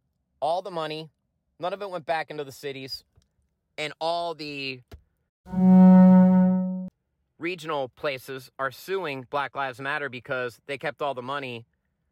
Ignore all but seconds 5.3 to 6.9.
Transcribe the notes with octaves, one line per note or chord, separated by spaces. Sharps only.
F#3